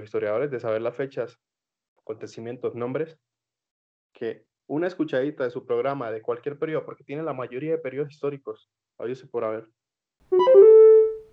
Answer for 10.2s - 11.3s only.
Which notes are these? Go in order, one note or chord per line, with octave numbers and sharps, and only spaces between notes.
F#4
B5
C5
G4
A4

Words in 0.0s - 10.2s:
historiadores, de saber las fechas, acontecimientos, nombres, que una escuchadita de su programa, de cualquier periodo, porque tiene la mayoría de periodos históricos, se por haber,